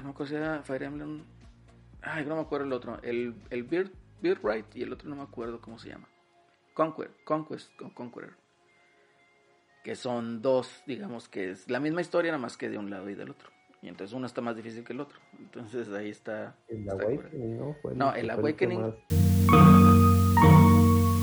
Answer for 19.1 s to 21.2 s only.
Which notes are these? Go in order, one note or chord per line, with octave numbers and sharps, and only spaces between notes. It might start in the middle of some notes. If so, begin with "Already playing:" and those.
Already playing: F#2 D#3 A#3
C#6
F#2 D#3 A#3 D#6
A#5
F#2 D#3 A#3 C#6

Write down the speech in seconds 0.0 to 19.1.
no me acuerdo si era Fire Emblem, ay, no me acuerdo el otro, el, el Bird, Birthright y el otro no me acuerdo cómo se llama. Conquer, Conquest, Con- Conqueror. Que son dos, digamos que es la misma historia, nada más que de un lado y del otro. Y entonces uno está más difícil que el otro. Entonces ahí está. El está. Awakening, ¿no? Fue No, el Awakening